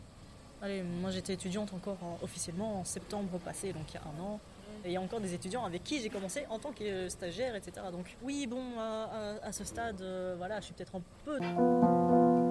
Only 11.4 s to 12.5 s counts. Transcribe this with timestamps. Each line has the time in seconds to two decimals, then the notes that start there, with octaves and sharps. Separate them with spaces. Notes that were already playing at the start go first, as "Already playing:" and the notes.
Already playing: F3
11.56 B3 F4
11.82 F3
12.09 B3 F4